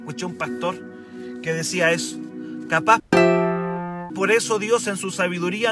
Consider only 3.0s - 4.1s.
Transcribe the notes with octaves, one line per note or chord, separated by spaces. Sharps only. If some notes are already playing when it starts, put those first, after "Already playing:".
F3 G4 E5